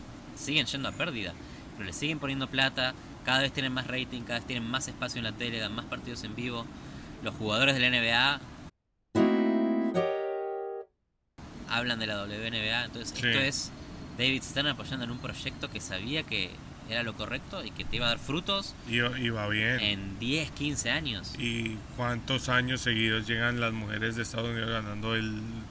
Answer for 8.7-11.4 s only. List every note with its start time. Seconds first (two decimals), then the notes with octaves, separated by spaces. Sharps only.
9.15 A3 A#3 C4 D#4 E4 F#4
9.94 G4 A#4 C#5 D#5 F#5 G5